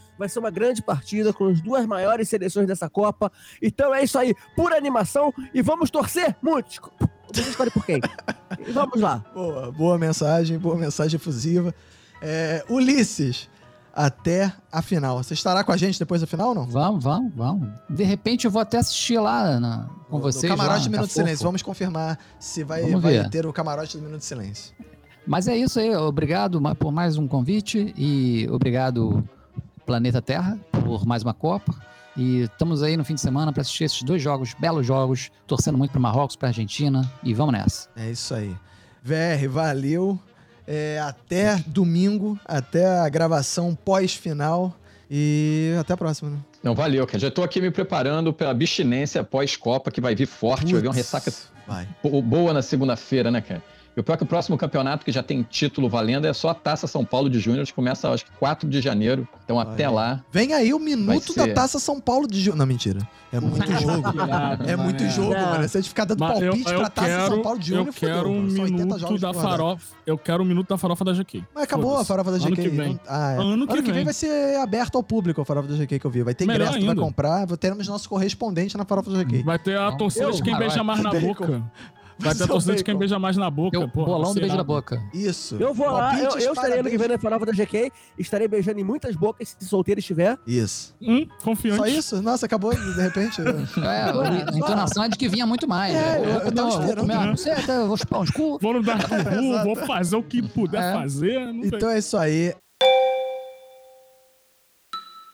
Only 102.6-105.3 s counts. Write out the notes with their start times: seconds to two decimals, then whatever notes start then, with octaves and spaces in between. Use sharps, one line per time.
102.81 C5 G5 D7
104.93 E6